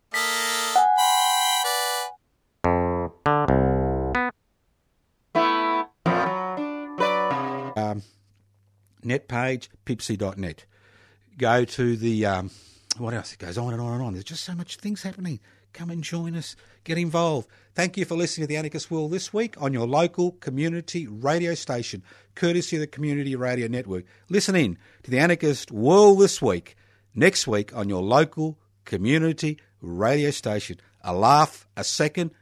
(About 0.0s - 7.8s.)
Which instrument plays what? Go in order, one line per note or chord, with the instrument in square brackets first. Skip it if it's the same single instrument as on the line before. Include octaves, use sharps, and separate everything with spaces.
[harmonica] A#3 A4 D#5 [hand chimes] B6
[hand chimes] F#5 G#5
[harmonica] G5 B5 C6
B4 D5
[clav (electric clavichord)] F2
D3
C2
B3
[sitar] A3 B3 E4
F2 A#2 F3
F#3
D4
F#3 B4 D5
C3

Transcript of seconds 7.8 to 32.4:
um, net page, pibci.net. Go to the, um, what else? It goes on and on and on. There's just so much things happening. Come and join us. Get involved. Thank you for listening to the Anarchist World this week on your local community radio station, courtesy of the Community Radio Network. Listen in to the Anarchist World this week, next week on your local community radio station. A laugh a second,